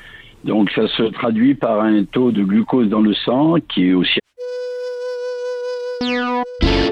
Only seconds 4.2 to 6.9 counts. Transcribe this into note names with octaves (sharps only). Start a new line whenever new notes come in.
B4
B3
F#1 C#4 E4 F4 A4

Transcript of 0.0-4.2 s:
Donc ça se traduit par un taux de glucose dans le sang qui est aussi